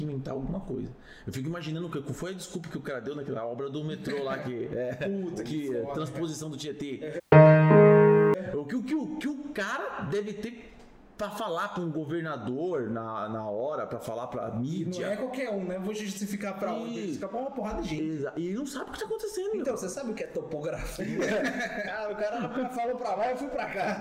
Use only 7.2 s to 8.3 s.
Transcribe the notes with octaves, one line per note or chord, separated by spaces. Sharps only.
D#3 D#5
G#3